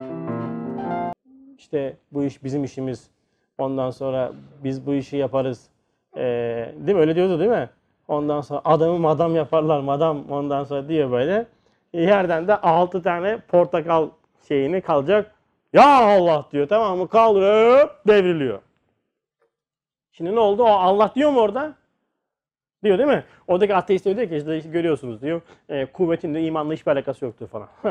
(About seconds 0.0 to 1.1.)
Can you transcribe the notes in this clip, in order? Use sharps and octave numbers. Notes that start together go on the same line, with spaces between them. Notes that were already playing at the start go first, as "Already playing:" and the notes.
Already playing: C3 E5
E3
A#2
A#2
C3
G5
F3
F5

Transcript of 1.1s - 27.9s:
işte bu iş bizim işimiz ondan sonra biz bu işi yaparız ee, değil mi öyle diyordu değil mi? Ondan sonra adamı madam yaparlar madam ondan sonra diyor böyle yerden de altı tane portakal şeyini kalacak. Ya Allah diyor tamam mı? Kaldırıp devriliyor. Şimdi ne oldu? O Allah diyor mu orada? Diyor değil mi? Oradaki ateist diyor ki işte görüyorsunuz diyor. E, kuvvetin imanla hiçbir alakası yoktur falan.